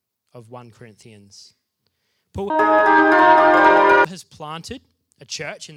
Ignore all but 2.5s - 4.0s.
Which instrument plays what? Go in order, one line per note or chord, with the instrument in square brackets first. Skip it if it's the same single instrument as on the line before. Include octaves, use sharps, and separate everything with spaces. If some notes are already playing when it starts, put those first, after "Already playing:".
Already playing: [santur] D#4
G#3 G#4
D#4
G4
D#4
F4
D#4
F4 G4
G3 C5
A#4
G3
A#4